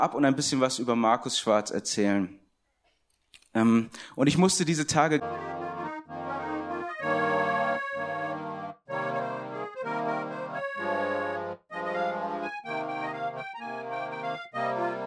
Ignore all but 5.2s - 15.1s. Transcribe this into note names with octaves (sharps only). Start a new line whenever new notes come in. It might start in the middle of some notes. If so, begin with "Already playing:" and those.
Already playing: F2 D#3 A#3
F4
G4
F4
F4
D#4
F2 D#3 A#3
C#4
D#4
F4
D#5
G2 D#3 A#3 C#5
G2 D#3 A#3
C3 D#3 G3 A#3 C#5
C#5
C5
G#4
C5
C3 D#3 G3 A#3 A#4
A#4
C5
C#5
G2 F3 G#3
G2 F3 G#3 D#5
D#5
F5
G#5
C3 D#3 A#3 G5
G5
D#5
F5
G5
A#5
C3 D#3 A#3 G#5
G5
G5
F5
C3 G3 A#3 D#5
F4